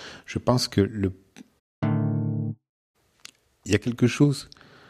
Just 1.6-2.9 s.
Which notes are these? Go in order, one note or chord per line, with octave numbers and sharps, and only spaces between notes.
A2 D3 D#3 A3